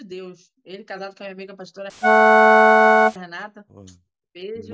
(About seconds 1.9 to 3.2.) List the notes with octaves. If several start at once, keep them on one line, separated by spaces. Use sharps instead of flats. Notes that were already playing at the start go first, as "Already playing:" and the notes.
A3 F#5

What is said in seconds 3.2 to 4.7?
Renata, Pô, beijo.